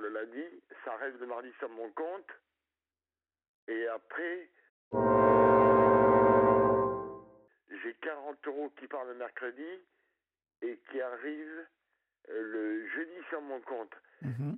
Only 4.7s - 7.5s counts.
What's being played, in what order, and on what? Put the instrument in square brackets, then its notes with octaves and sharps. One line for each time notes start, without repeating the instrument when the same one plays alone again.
[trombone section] B1 A2 A#3 G4 A#4 C5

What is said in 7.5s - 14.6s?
j'ai 40 euros qui partent le mercredi et qui arrivent euh, le jeudi sur mon compte. Mhm.